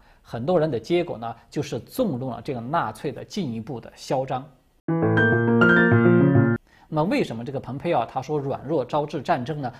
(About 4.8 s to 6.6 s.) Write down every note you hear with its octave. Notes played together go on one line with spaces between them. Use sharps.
E3
A2
A#3 G6
A#2
A#3
F3 F6
G6
A#3 A6
A#2
F3
C#3
A#2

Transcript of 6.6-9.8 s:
那，为什么这个蓬佩奥他说软弱招致战争呢？